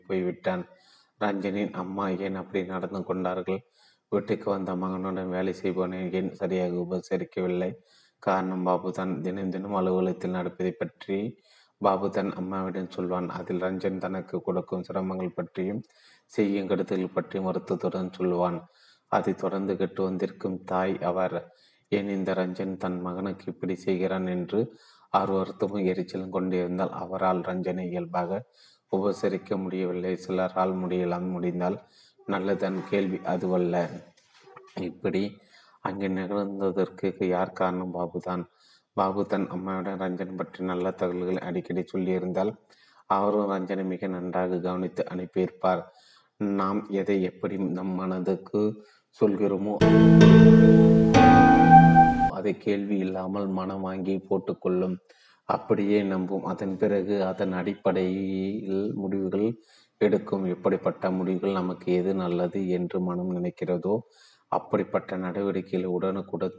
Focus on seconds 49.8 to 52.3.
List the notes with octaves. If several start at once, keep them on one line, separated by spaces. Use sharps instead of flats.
E3 A3
A3
B3 C#4 G5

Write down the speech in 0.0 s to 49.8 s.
போய்விட்டான். ரஞ்சனின் அம்மா ஏன் அப்படி நடந்து கொண்டார்கள்? வீட்டுக்கு வந்த மகனுடன் வேலை செய்பவனை ஏன் சரியாக உபசரிக்கவில்லை? காரணம் பாபு தான் தினம் தினம் அலுவலகத்தில் நடப்பதை பற்றி பாபு தன் அம்மாவிடம் சொல்வான். அதில் ரஞ்சன் தனக்கு கொடுக்கும் சிரமங்கள் பற்றியும் செய்யும் கருத்துகள் பற்றி மருத்துவத்துடன் சொல்லுவான் அதை தொடர்ந்து கெட்டு வந்திருக்கும் தாய் அவர். ஏன் இந்த ரஞ்சன் தன் மகனுக்கு இப்படி செய்கிறான் என்று ஆர்வத்தமும் வருத்தமும் எரிச்சலும் கொண்டிருந்தால் அவரால் ரஞ்சனை இயல்பாக உபசரிக்க முடியவில்லை. சிலரால் முடியலாம். முடிந்தால் நல்லதன் கேள்வி அதுவல்ல. இப்படி அங்கே நிகழ்ந்ததற்கு யார் காரணம்? பாபுதான். பாபு தன் அம்மாவுடன் ரஞ்சன் பற்றி நல்ல தகவல்களை அடிக்கடி சொல்லியிருந்தால் அவரும் ரஞ்சனை மிக நன்றாக கவனித்து அனுப்பியிருப்பார். நாம் எதை எப்படி நம் மனதுக்கு சொல்கிறோமோ